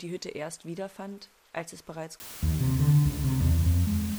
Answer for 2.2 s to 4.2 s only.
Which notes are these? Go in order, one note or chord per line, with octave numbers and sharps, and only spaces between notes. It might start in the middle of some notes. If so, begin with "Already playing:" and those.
D#2
C3
D3
C#2
C3
E2
F2
G#3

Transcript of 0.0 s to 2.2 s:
die Hütte erst wiederfand, als es bereits